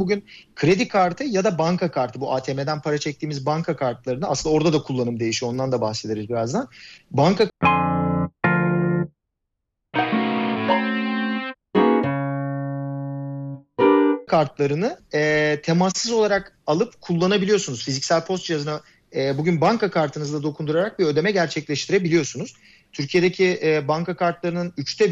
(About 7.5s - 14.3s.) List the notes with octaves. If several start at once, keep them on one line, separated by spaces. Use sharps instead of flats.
F2 D3 G#5 C6
D2 F3 F4 A#4
B2 A#3 D#4 F#5
A3 C#4 F#4
A2
C4 C#5 A#5 B5
A#3 B3 C#4 D#4 F#4 G#4
C#3
D4 G4 A#4 B4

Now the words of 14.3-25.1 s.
kartlarını e, temassız olarak alıp kullanabiliyorsunuz. Fiziksel post cihazına e, bugün banka kartınızla dokundurarak bir ödeme gerçekleştirebiliyorsunuz. Türkiye'deki e, banka kartlarının üçte